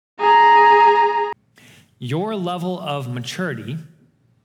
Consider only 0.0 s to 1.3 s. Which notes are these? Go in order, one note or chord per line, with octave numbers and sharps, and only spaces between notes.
G#4 A#5